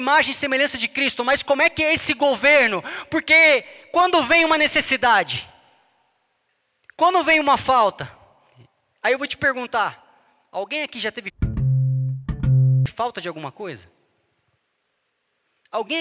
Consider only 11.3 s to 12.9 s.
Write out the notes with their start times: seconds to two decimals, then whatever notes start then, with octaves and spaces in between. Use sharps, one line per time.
11.42 A2
11.57 C3
12.29 D3
12.43 C3